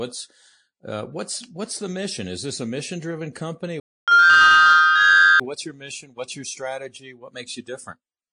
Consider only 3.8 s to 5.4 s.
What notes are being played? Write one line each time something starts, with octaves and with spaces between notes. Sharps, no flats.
F6
G6
D#6
D#6
D#6
F6
G#6
G6
G#6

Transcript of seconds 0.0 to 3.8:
What's uh, what's what's the mission? Is this a mission driven company?